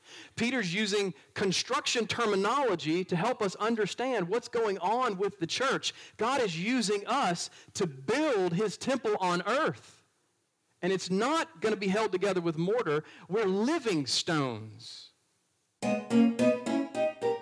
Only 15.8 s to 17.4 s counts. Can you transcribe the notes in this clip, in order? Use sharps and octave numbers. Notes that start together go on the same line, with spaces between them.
G#3 B3
A#3 C#4
B3 D#4
C#4 E4
D#4 G4
G4 A#4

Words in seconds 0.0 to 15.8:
Peter's using construction terminology to help us understand what's going on with the church. God is using us to build his temple on earth. And it's not going to be held together with mortar. We're living stones.